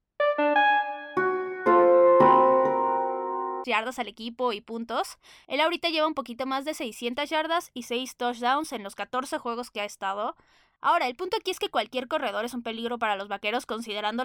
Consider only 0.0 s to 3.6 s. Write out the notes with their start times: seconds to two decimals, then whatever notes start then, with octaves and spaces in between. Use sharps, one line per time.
0.20 D5
0.38 D4
0.56 G#5
1.17 F#4
1.66 F4 A4 C5
2.20 C4 F#4 A#4 B5
2.65 A#4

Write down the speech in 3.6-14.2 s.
yardas al equipo y puntos. Él ahorita lleva un poquito más de 600 yardas y 6 touchdowns en los 14 juegos que ha estado. Ahora, el punto aquí es que cualquier corredor es un peligro para los vaqueros, considerando